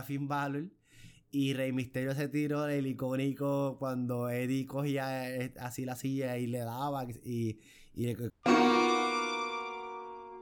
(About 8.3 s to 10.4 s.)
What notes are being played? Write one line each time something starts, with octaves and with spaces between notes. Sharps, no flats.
A#3 B3 D#4 F4 F#4 F5 D6